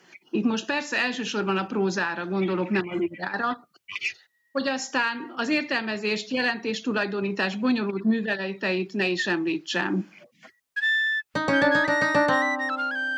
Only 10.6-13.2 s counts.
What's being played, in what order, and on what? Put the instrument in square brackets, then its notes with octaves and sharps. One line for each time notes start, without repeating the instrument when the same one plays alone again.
[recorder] G#6
A6
[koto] D#4
[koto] C#4 [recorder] G6
[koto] D4 [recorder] A6
[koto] D#4 [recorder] G#6
[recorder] B6
[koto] D4 [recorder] A#6
[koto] D#4
D4
[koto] C4 [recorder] A#6
[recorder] B6
A#6
E6
F6
G#6
G6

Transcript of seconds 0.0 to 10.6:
Itt most persze elsősorban a prózára gondolok, nem a lírára, hogy aztán az értelmezést, jelentéstulajdonítás bonyolult műveleteit ne is említsem.